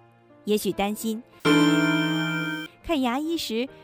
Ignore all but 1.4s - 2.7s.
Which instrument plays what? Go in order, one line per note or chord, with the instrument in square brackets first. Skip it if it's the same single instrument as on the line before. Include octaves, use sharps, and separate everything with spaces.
[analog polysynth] E3 [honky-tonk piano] D4 A4 C6 [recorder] D#4 [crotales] F6 D7 G7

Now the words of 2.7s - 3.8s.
看牙医时